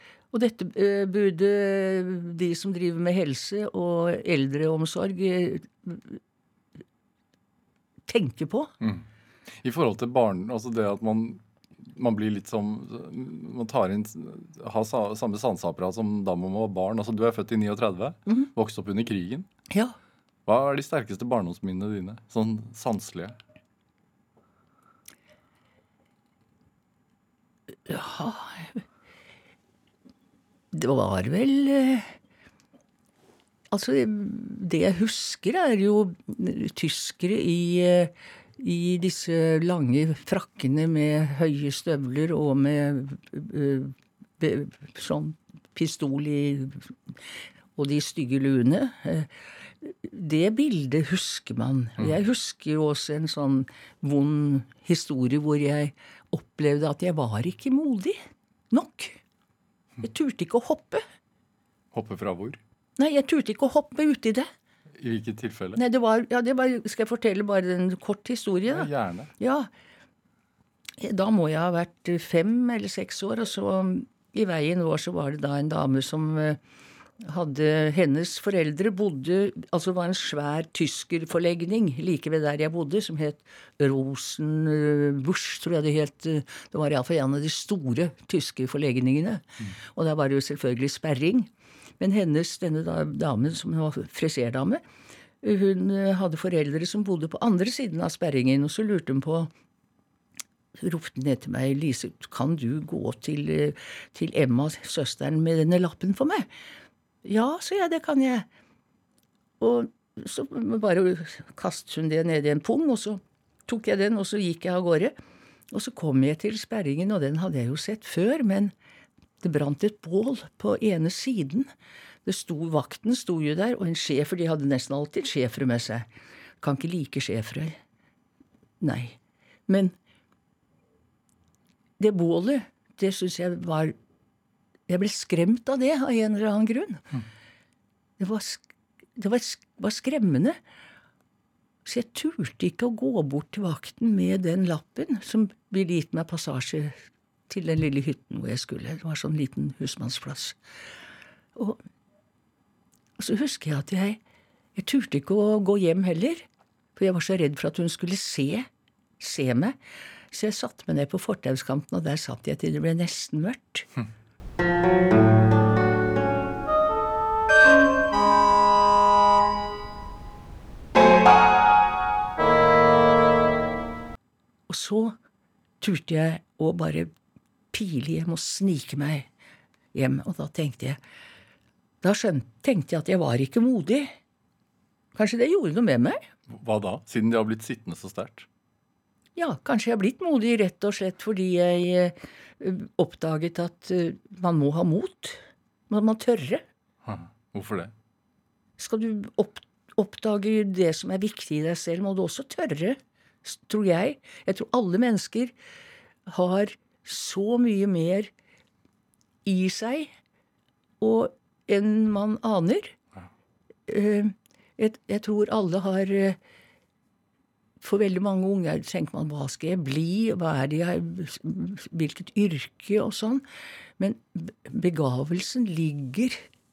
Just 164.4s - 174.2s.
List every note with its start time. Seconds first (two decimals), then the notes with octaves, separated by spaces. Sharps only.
164.59 F3
164.83 F#3
165.11 A2
165.51 D4
165.76 F#4
166.16 C#4
166.67 D#5
166.89 A4
167.49 D5 D#5 G6
167.65 C#4 C5 D#5
168.12 G#3 B5
170.95 F#3 A3 C5 G#5 C#7
171.26 F#5 G#5 A#5 C#6 D#6 F6
172.39 A2 D#3 A#3 E4